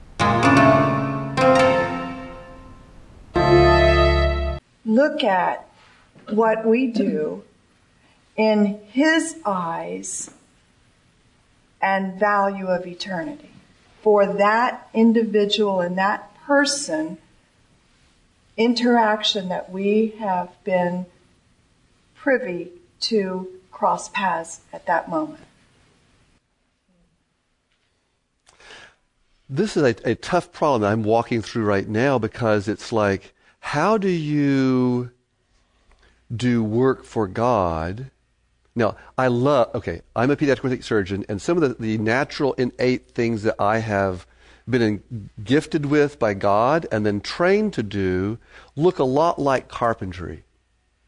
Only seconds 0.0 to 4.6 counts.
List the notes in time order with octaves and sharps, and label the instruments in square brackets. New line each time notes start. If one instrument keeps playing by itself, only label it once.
[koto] A#2 G#3
C#3 D4
A3
F3 C4
A4 A#5
[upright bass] C#2 [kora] F3 [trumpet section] A4 D#5 [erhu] E5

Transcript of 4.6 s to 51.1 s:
look at what we do in his eyes and value of eternity for that individual and that person interaction that we have been privy to cross paths at that moment. This is a, a tough problem that I'm walking through right now because it's like, how do you do work for God Now, I love, okay, I'm a pediatric orthopedic surgeon, and some of the, the natural innate things that I have been in, gifted with by God and then trained to do look a lot like carpentry.